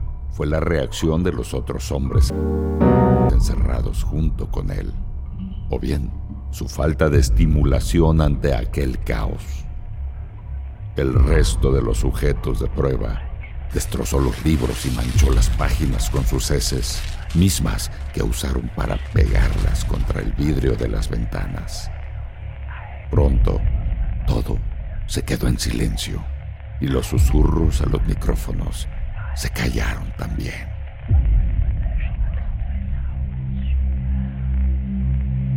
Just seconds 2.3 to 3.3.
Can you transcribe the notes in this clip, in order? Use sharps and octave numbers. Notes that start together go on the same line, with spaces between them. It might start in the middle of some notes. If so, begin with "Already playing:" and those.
Already playing: D#2 D3 G3 A#4 C#5
C2 B2 F#3 B3